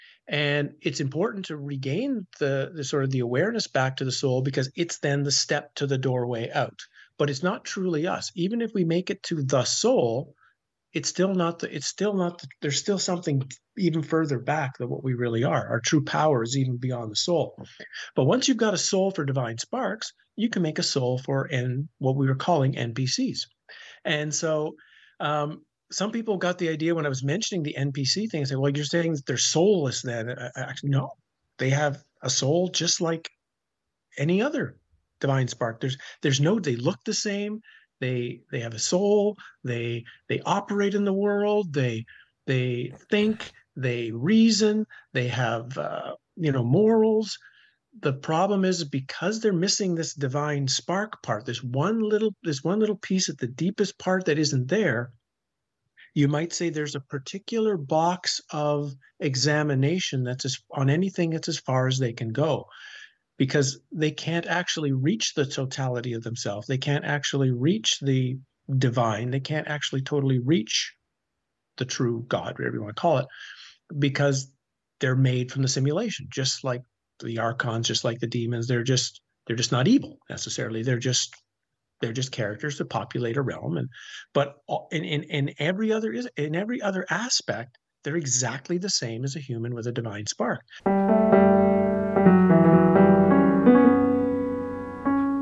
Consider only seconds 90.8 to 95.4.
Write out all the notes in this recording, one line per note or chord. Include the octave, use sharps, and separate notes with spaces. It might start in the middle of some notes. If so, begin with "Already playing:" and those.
G3
A3
G3
G3
F#3
E3
E3
F#3
G3
C#4
B3
C#4
B3
C#4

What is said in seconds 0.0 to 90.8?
and it's important to regain the, the sort of the awareness back to the soul because it's then the step to the doorway out but it's not truly us. Even if we make it to the soul, it's still not the, it's still not the, there's still something even further back than what we really are. Our true power is even beyond the soul. But once you've got a soul for divine sparks, you can make a soul for n what we were calling NPCs. And so um, some people got the idea when I was mentioning the NPC thing, say, well, you're saying that they're soulless then. Actually, no, they have a soul just like any other divine spark. There's there's no they look the same. They they have a soul. They they operate in the world. They they think. They reason. They have uh, you know morals the problem is because they're missing this divine spark part this one little this one little piece at the deepest part that isn't there you might say there's a particular box of examination that's as, on anything that's as far as they can go because they can't actually reach the totality of themselves. They can't actually reach the divine. They can't actually totally reach the true God, whatever you want to call it, because they're made from the simulation, just like the archons, just like the demons. They're just they're just not evil necessarily. They're just they're just characters that populate a realm. And but in in, in every other is in every other aspect, they're exactly the same as a human with a divine spark.